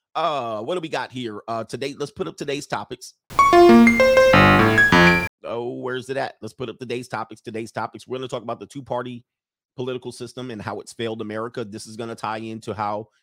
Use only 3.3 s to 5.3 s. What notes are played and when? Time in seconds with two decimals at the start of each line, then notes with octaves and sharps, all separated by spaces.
3.39 C#6
3.53 F4
3.69 A#3
3.87 C7
4.00 C5
4.17 C5
4.33 G1
4.59 A2
4.78 G#6
4.92 F2
5.07 D7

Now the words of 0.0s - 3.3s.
Uh, what do we got here? Uh, today, let's put up today's topics.